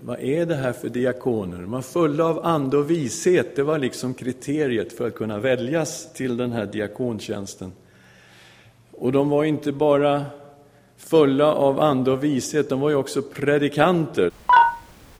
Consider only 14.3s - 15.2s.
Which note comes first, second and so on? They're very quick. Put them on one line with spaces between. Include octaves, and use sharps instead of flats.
B5 F#6 A#5